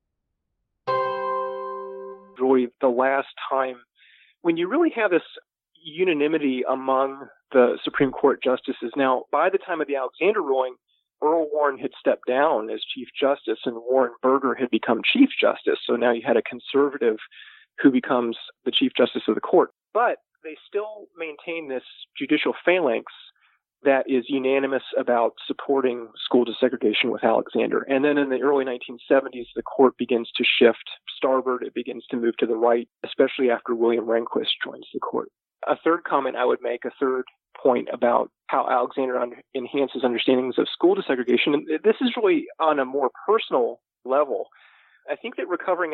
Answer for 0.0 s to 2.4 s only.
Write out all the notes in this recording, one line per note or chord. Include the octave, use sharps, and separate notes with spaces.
G3 C5